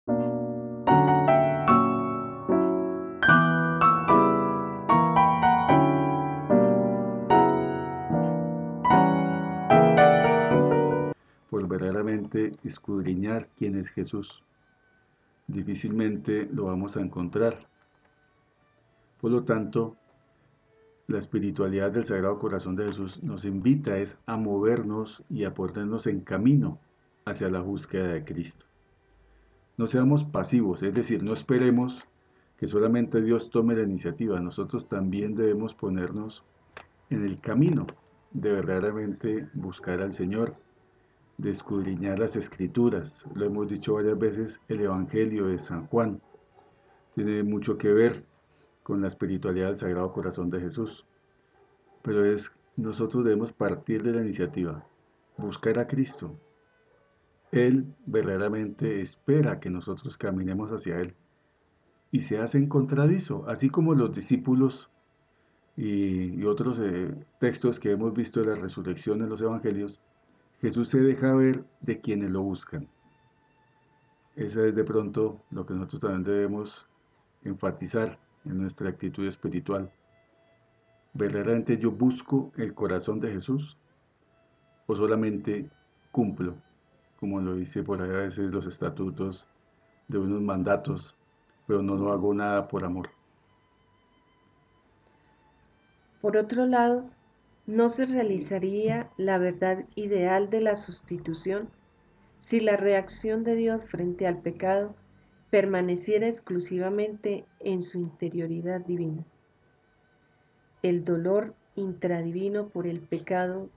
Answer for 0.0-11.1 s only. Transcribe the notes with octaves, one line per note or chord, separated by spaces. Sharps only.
B2 A#3 D4
D3 F#3 C#4 F#5 A#5
F#5 A#5
E5 G5
A#2 F#3 C#4 C#6 E6
F#3 C#4 E4
G6
E3 B3 E4 D6 F#6
C#6 E6
C#3 G3 B3 E4 B5 D6
E3 A#3 E4 A#5 C#6
G5 B5
F#5 A#5
D3 F#3 C#4 E4 G5 B5
B2 G3 A#3 D4
C#3 F#3 B3 E4 F#5 A#5
E3 A#3 D4
B5
E3 G3 C#4 F#5 A#5
C#3 E3 A#3 E5 G5
D5 F#5
A#4
D3 F#3 B3 D4 B4
A#4
B4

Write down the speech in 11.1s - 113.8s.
por verdaderamente escudriñar quién es Jesús, difícilmente lo vamos a encontrar. Por lo tanto, la espiritualidad del Sagrado Corazón de Jesús nos invita es a movernos y a ponernos en camino hacia la búsqueda de Cristo. No seamos pasivos, es decir, no esperemos que solamente Dios tome la iniciativa, nosotros también debemos ponernos en el camino de verdaderamente buscar al Señor, de escudriñar las escrituras. Lo hemos dicho varias veces, el Evangelio de San Juan tiene mucho que ver con la espiritualidad del Sagrado Corazón de Jesús. Pero es nosotros debemos partir de la iniciativa, buscar a Cristo. Él verdaderamente espera que nosotros caminemos hacia Él y se hace encontradizo, así como los discípulos y, otros eh, textos que hemos visto de la resurrección en los evangelios, Jesús se deja ver de quienes lo buscan. Esa es de pronto lo que nosotros también debemos enfatizar en nuestra actitud espiritual. ¿Verdaderamente yo busco el corazón de Jesús? ¿O solamente cumplo, como lo dice por ahí a veces los estatutos de unos mandatos, pero no lo hago nada por amor? Por otro lado, no se realizaría la verdad ideal de la sustitución si la reacción de Dios frente al pecado permaneciera exclusivamente en su interioridad divina. El dolor intradivino por el pecado